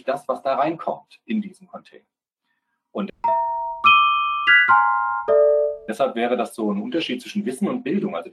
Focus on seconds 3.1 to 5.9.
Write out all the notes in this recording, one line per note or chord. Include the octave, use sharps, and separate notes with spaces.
E5 A#5
D6 E6 D#7 G7
F6 F#6 G#6 B6 F7
G#5 A#5 C6 F6
A4 D5 E5